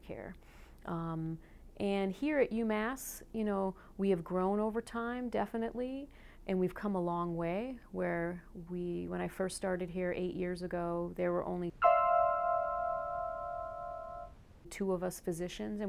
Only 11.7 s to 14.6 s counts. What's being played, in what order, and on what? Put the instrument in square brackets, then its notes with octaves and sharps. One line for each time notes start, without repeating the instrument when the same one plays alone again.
[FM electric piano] D5 E5 F5 C6 E6 F6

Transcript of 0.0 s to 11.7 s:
care. Um, and here at UMass, you know, we have grown over time, definitely, and we've come a long way. Where we, when I first started here eight years ago, there were only